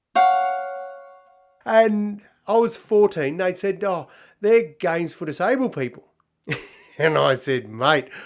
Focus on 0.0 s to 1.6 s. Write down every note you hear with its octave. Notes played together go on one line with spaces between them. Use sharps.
C#5 F5 F#5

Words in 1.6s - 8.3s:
and i was 14 they said oh they're games for disabled people and I said, mate,